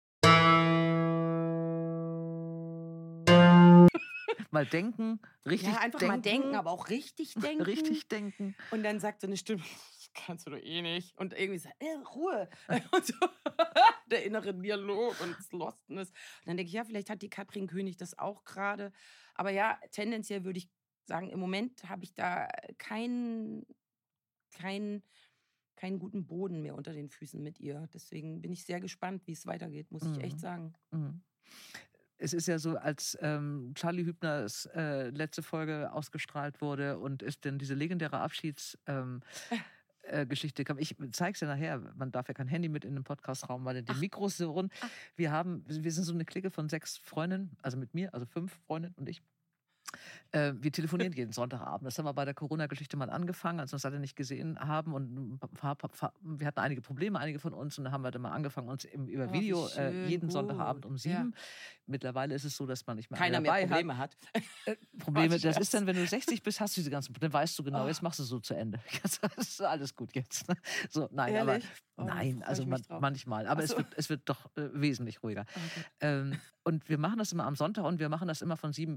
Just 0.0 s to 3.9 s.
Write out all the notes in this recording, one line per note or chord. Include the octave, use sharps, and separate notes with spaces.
E3
F3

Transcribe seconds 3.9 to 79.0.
Mal denken, richtig ja, einfach denken. mal denken, aber auch richtig denken. Richtig denken. Und dann sagt so eine Stimme, das kannst du doch eh nicht. Und irgendwie so, äh, Ruhe. Und so, der innere Dialog und das Lostness. Und dann denke ich, ja, vielleicht hat die Katrin König das auch gerade. Aber ja, tendenziell würde ich sagen, im Moment habe ich da keinen, keinen, keinen guten Boden mehr unter den Füßen mit ihr. Deswegen bin ich sehr gespannt, wie es weitergeht, muss ich Mhm. echt sagen. Mhm. Es ist ja so, als ähm, Charlie Hübners äh, letzte Folge ausgestrahlt wurde und es denn diese legendäre Abschiedsgeschichte ähm, äh, Geschichte kam. Ich zeig's dir nachher. Man darf ja kein Handy mit in den Podcastraum, weil die Mikros so rund. Wir haben, wir sind so eine Clique von sechs Freundinnen, also mit mir, also fünf Freundinnen und ich. Äh, wir telefonieren jeden Sonntagabend. Das haben wir bei der Corona-Geschichte mal angefangen, als wir uns alle nicht gesehen haben. Und wir hatten einige Probleme, einige von uns. Und dann haben wir dann mal angefangen, uns im, über Oh, Video äh, schön, jeden gut. Sonntagabend um Ja. sieben. Mittlerweile ist es so, dass man nicht mehr Keiner mehr Probleme hat. Hat. Probleme, Quatsch, das ist dann, wenn du 60 bist, hast du diese ganzen Probleme. Dann weißt du genau, Oh. jetzt machst du so zu Ende. Jetzt ist alles gut jetzt. ne? So, nein, Ehrlich? aber Oh, nein, also man, manchmal. Aber Ach es, so. wird, es wird doch äh, wesentlich ruhiger. Oh, gut. Ähm, und wir machen das immer am Sonntag und wir machen das immer von sieben